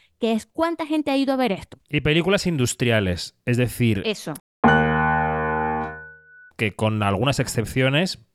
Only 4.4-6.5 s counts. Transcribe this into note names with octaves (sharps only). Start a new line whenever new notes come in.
D#2 F#6